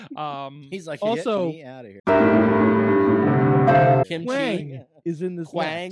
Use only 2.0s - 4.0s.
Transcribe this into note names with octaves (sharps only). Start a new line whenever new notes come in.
G2 G4 A#4 E5
A2
A2
G2
A2
G2
G2
A2
D3
C3
D3
C3
D3 E4 A4 C5 F5
C3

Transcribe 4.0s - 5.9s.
Kim Wang is in this Quang.